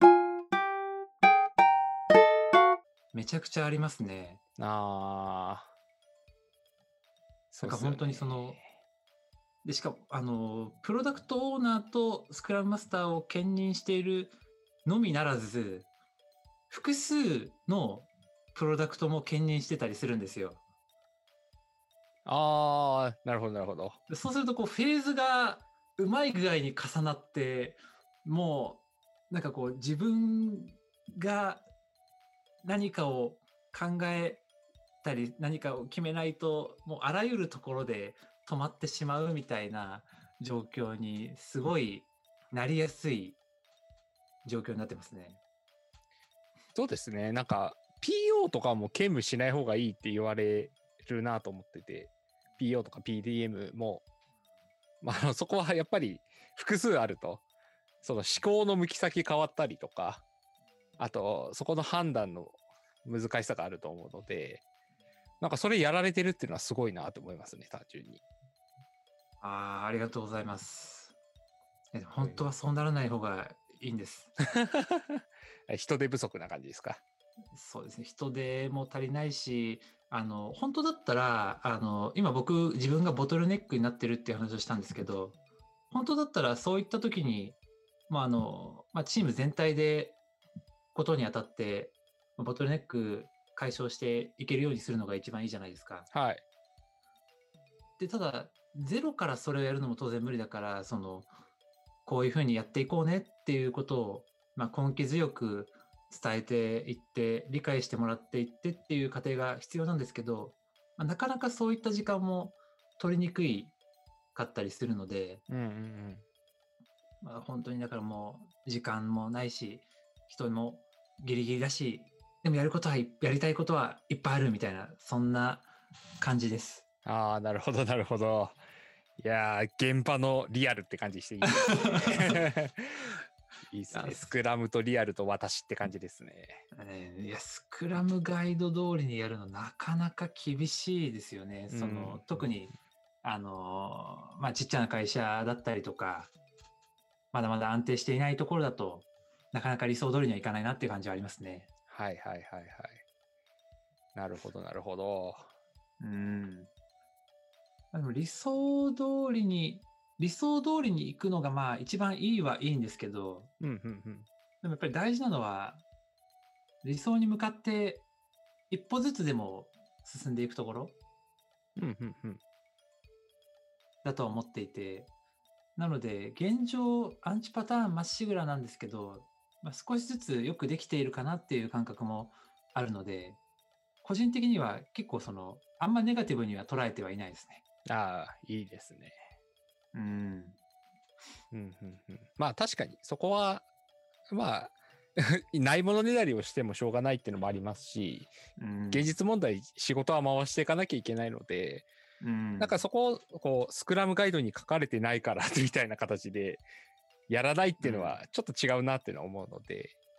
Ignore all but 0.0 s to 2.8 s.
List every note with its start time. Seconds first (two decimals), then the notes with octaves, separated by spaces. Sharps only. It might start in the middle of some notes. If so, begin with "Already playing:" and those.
0.01 F4 G#5
0.52 G4
1.23 G#4 G5
1.58 G5 A#5
2.10 A4 D#5
2.53 F#4 F5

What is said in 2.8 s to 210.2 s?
めちゃくちゃありますね。ああ。なんか本当にそので、しかも、あの、プロダクトオーナーとスクラムマスターを兼任しているのみならず、複数のプロダクトも兼任してたりするんですよ。ああ、なるほど、なるほど。でそうすると、こう、フェーズがうまい具合に重なって、もう、なんかこう、自分が何かを考えたり、何かを決めないと、もうあらゆるところで止まってしまうみたいな状況に、すごいなりやすい状況になってますね。そうですね。なんか、PO とかも兼務しない方がいいって言われ るなと思ってて、PO とか PDM も、まあ、そこはやっぱり複数あると、その思考の向き先変わったりとか、あと、そこの判断の難しさがあると思うので、なんかそれやられてるっていうのはすごいなと思いますね、単純に。ああ、ありがとうございます。本当はそうならない方がいいんです。人手不足な感じですか？そうですね。人手も足りないし、あの、本当だったら、あの、今僕、自分がボトルネックになってるっていう話をしたんですけど、本当だったらそういった時に、まあ、あの、まあ、チーム全体でことにあたって、まあボトルネック解消していけるようにするのが一番いいじゃないですか。はい。で、ただ、ゼロからそれをやるのも当然無理だから、その、こういうふうにやっていこうねっていうことを、まあ、根気強く伝えていって、理解してもらっていってっていう過程が必要なんですけど、まあ、なかなかそういった時間も取りにくいかったりするので、うんうんうん。まあ、本当にだからもう時間もないし、人もギリギリだし、でもやることは、やりたいことはいっぱいあるみたいな、そんな感じです。ああ、なるほど、なるほど。いやー、現場のリアルって感じしていい ですね。いいですね。あスクラムとリアルと私って感じですね。ねいや、スクラムガイド通りにやるのなかなか厳しいですよね。その、うん特に、あの、まあ、ちっちゃな会社だったりとか、まだまだ安定していないところだと、なかなか理想通りにはいかないなっていう感じはありますね。はいはいはいはい。なるほど、なるほど。うん。まあでも理想通りに、理想通りに行くのがまあ一番いいはいいんですけど、うんうんうん。でもやっぱり大事なのは、理想に向かって一歩ずつでも進んでいくところうんうんうん。だとは思っていて、なので、現状、アンチパターンまっしぐらなんですけど、まあ、少しずつよくできているかなっていう感覚もあるので、個人的には結構その、あんまネガティブには捉えてはいないですね。ああ、いいですね。うん。うんうんうん。まあ確かに、そこは、まあ、ないものねだりをしてもしょうがないっていうのもありますし、うん、現実問題、仕事は回していかなきゃいけないので、うん、なんかそこを、こう、スクラムガイドに書かれてないからみたいな形で、やらないっていうのはちょっと違うなっていうのは思うので、